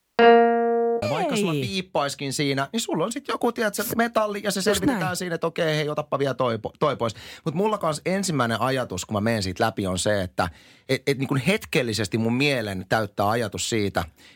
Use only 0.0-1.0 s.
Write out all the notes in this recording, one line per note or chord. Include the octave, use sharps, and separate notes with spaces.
A#3